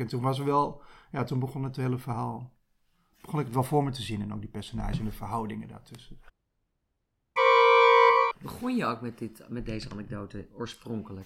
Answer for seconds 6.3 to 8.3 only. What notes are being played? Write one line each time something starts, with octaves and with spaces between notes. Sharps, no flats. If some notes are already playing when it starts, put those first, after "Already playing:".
A#4 C5 B5 C#6 D6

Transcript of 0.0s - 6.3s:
En toen was wel, ja, toen begon het hele verhaal, begon ik het wel voor me te zien. En ook die personages en de verhoudingen daartussen.